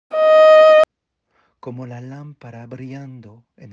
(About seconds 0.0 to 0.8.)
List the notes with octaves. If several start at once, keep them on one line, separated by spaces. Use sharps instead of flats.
D#5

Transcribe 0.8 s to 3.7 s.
como la lámpara brillando en